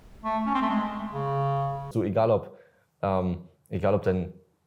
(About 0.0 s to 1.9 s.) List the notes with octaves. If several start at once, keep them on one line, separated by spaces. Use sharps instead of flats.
A3
C#4
C4
A3
G#3
C#3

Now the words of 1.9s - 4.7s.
du, egal ob, ähm, egal ob dein